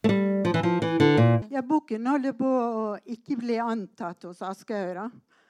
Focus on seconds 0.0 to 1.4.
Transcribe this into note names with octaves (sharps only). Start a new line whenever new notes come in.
A3
G3
F3
E3
F3
E3
D3
A#2